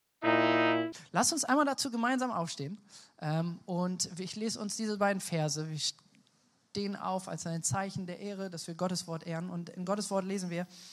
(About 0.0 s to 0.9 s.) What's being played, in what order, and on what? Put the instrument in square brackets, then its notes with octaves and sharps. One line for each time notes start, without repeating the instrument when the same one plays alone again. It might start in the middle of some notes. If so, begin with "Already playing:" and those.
[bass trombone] A#2 [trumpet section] D#4 [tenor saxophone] E4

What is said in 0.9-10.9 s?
Lass uns einmal dazu gemeinsam aufstehen ähm, und ich lese uns diese beiden Verse. Wir stehen auf als ein Zeichen der Ehre, dass wir Gottes Wort ehren. Und in Gottes Wort lesen wir